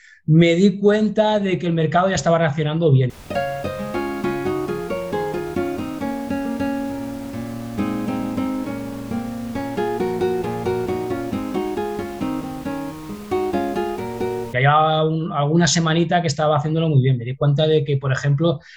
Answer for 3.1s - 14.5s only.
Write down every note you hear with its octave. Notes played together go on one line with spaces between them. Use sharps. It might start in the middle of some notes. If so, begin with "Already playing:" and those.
D#5
C#3 C#5 F5
C5 D#5
G#3
C#4 F4
C#3 C#4 F4
D#4 F#4
F3 F4 G#4
A#4 C#5
D#3 G#4 C5
F4 G#4
D#3 C#4 F4
C4 D#4
A#3 C#4
C#4
A#3
C#4
A#2
A#2
G#3 C4 D#4
C4 D#4
G#3
C4 D#4
A#2 C#4
A#3 C4
A#2 C#4
F4 G#4
F3 F#4 A#4
F#4 A#4
A#2 F4 G#4
F#4 A#4
A#2 D#4 F#4
C#4 F4
G#3 C4 D#4
D#4 F#4
G#3 F4 G#4
C#4 F4
D#3 C4 D#4
C4
D#3 C#4
G#3
D#4 F#4
G#3 C#4 F4
F4 G#4
A#2 F#4 A#4
F#4 A#4